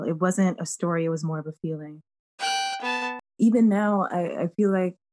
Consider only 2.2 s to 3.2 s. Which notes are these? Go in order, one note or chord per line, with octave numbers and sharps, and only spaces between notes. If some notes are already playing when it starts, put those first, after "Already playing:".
G5 F#6
B3 A5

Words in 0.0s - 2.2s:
It wasn't a story, it was more of a feeling.